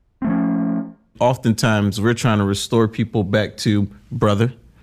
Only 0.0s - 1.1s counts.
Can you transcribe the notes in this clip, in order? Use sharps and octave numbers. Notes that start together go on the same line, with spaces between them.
F3 A3 C4 C#4